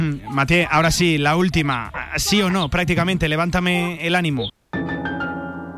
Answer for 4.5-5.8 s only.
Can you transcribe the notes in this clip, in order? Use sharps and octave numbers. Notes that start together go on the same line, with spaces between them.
F2 C#3 E3 A6
A6
G6
F6